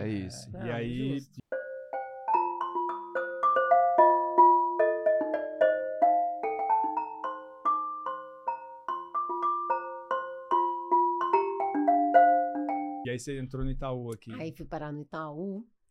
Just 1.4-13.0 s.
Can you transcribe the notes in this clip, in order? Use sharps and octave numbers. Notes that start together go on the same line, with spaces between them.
C5 D5
C5 G5
A5
F4 A#5
C6
F4
D#6
C5 D#6
D6
C5
F5
F4 D#5
F4
A4 D#5
D#5
D#4
D5
C5 D#5
D#4 F5
A4 G5
G5
A5
D#4
A#5
C5 C6
D#4 D6
C5 C6
C5 A#5
F4 C6
D6
F4
D6
C5 A#5
C5 C6
F4 C6
F4
C6
G4 A#5
G5
D4
F5
C5 F5
D4
G5